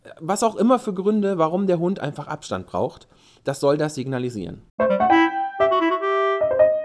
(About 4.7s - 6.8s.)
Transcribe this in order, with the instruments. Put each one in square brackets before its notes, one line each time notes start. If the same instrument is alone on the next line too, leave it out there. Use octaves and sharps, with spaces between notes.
[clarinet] A3 [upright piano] C5
[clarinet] G3
[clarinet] A3 [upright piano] F#5
[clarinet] E4 [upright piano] G5
[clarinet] G4 [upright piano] E5
[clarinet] F#4
E4
F#4
G4
[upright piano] D#5
C5
D#5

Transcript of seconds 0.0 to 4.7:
was auch immer für Gründe, warum der Hund einfach Abstand braucht, das soll das signalisieren.